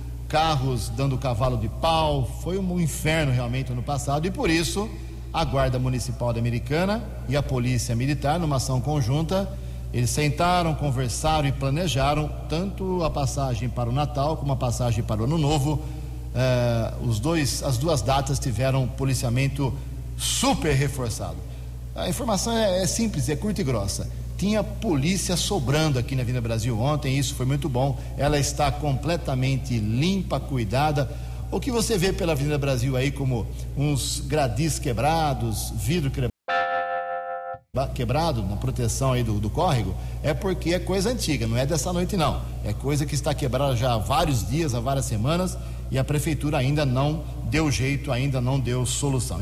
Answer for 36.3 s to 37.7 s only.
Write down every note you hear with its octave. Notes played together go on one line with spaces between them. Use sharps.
C5 F5 G5 E6 F6 A6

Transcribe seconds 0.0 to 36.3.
carros dando cavalo de pau. Foi um inferno realmente ano passado e por isso a Guarda Municipal da Americana e a Polícia Militar, numa ação conjunta, eles sentaram, conversaram e planejaram tanto a passagem para o Natal como a passagem para o Ano Novo. Eh, os dois, as duas datas tiveram policiamento super reforçado. A informação é, é, simples, é curta e grossa. Tinha polícia sobrando aqui na Avenida Brasil ontem, isso foi muito bom. Ela está completamente limpa, cuidada. O que você vê pela Avenida Brasil aí como uns gradis quebrados, vidro